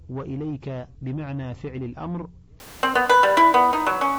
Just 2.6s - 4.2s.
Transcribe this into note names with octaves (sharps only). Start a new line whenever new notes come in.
C4
B3
B4
G3
E4
B3
D#4
F#3
C#4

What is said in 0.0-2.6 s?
وإليك بمعنى فعل الأمر